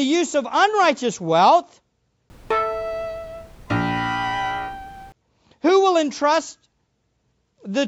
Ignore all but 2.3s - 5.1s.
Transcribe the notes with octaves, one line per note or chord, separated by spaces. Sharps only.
A4 E5
A#1 G5 B5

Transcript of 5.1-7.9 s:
who will entrust the